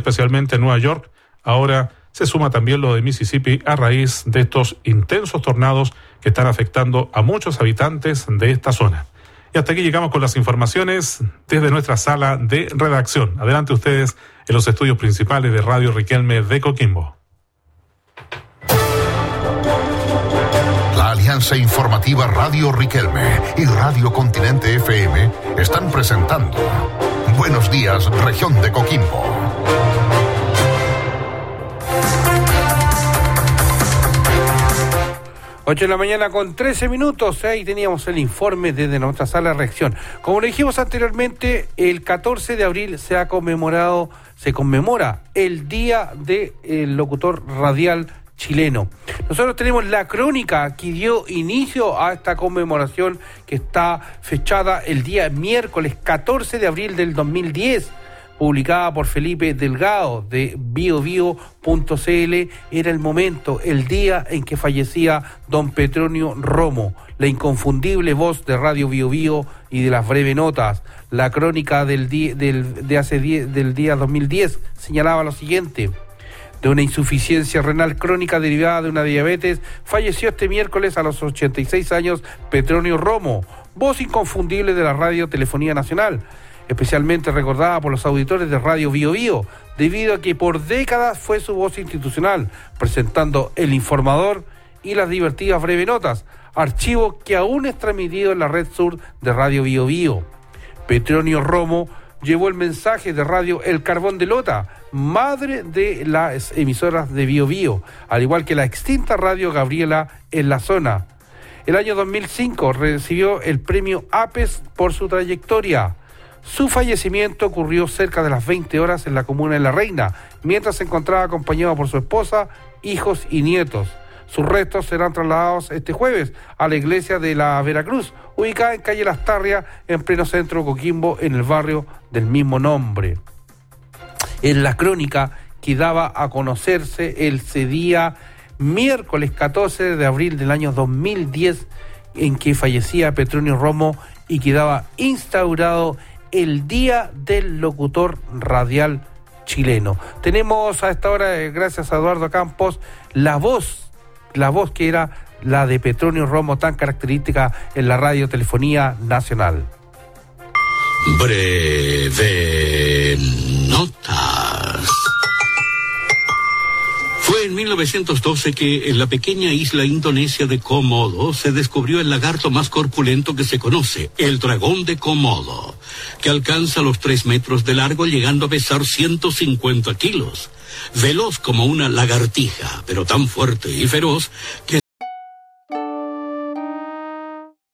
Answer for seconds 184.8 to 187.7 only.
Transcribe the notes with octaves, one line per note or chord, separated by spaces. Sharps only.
F#5
D4 A4 D5 F#5
D#4 G5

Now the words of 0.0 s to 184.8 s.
especialmente en Nueva York, ahora se suma también lo de Mississippi a raíz de estos intensos tornados que están afectando a muchos habitantes de esta zona. Y hasta aquí llegamos con las informaciones desde nuestra sala de redacción. Adelante ustedes en los estudios principales de Radio Riquelme de Coquimbo. Alianza Informativa Radio Riquelme y Radio Continente FM están presentando Buenos días, región de Coquimbo. Ocho de la mañana con 13 minutos, ahí teníamos el informe desde nuestra sala de reacción. Como le dijimos anteriormente, el 14 de abril se ha conmemorado, se conmemora el Día del Locutor Radial chileno. Nosotros tenemos la crónica que dio inicio a esta conmemoración que está fechada el día miércoles 14 de abril del 2010 publicada por Felipe Delgado de biobio.cl, era el momento, el día en que fallecía don Petronio Romo, la inconfundible voz de Radio Bio, Bio y de las breves notas. La crónica del, del, de hace del día 2010 señalaba lo siguiente de una insuficiencia renal crónica derivada de una diabetes, falleció este miércoles a los 86 años Petronio Romo, voz inconfundible de la Radio Telefonía Nacional especialmente recordada por los auditores de Radio Bio Bio, debido a que por décadas fue su voz institucional, presentando El Informador y las divertidas breve notas, archivo que aún es transmitido en la red sur de Radio Bio Bio. Petronio Romo llevó el mensaje de radio El Carbón de Lota, madre de las emisoras de Bio Bio, al igual que la extinta Radio Gabriela en la zona. El año 2005 recibió el premio APES por su trayectoria. Su fallecimiento ocurrió cerca de las 20 horas en la comuna de La Reina, mientras se encontraba acompañado por su esposa, hijos y nietos. Sus restos serán trasladados este jueves a la iglesia de la Veracruz, ubicada en calle Las Tarrias, en pleno centro de Coquimbo, en el barrio del mismo nombre. En la crónica que daba a conocerse el día miércoles 14 de abril del año 2010, en que fallecía Petronio Romo y quedaba instaurado el Día del Locutor Radial Chileno. Tenemos a esta hora, eh, gracias a Eduardo Campos, la voz, la voz que era la de Petronio Romo, tan característica en la radiotelefonía nacional. Breve notas. En 1912 que en la pequeña isla indonesia de Komodo se descubrió el lagarto más corpulento que se conoce, el dragón de Komodo, que alcanza los tres metros de largo llegando a pesar 150 kilos. Veloz como una lagartija, pero tan fuerte y feroz que